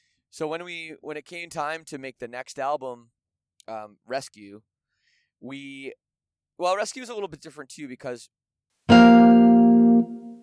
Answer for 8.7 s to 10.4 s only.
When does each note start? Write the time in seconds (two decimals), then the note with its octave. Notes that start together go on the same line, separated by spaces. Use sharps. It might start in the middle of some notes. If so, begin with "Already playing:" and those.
8.89 F3 A#3 G4 F5